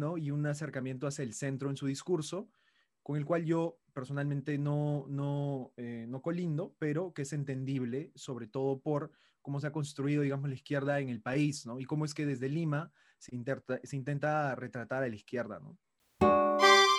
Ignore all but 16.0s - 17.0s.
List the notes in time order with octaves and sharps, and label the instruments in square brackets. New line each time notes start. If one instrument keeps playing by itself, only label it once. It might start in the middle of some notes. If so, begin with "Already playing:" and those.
[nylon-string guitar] G#3 D4 F#4
[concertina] G4 [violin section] C6 D6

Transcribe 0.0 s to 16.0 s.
¿no? y un acercamiento hacia el centro en su discurso, con el cual yo personalmente no, no, eh, no colindo, pero que es entendible, sobre todo por cómo se ha construido, digamos, la izquierda en el país, ¿no? Y cómo es que desde Lima se, se intenta retratar a la izquierda, ¿no?